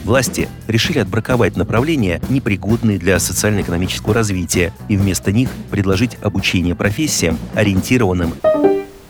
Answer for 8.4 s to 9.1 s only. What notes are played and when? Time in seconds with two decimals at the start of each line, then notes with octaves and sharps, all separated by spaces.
8.44 D#5
8.54 D4
8.64 G4